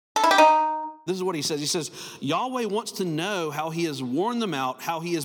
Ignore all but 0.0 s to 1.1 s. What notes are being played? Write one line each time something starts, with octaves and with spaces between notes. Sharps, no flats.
A4
E4
G4
D#4